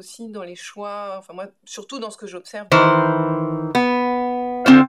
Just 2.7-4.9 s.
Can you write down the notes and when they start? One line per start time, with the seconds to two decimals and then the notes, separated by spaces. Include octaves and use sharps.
2.71 D#3 E3 C5
3.75 B3
4.66 D3 C4 F4 C5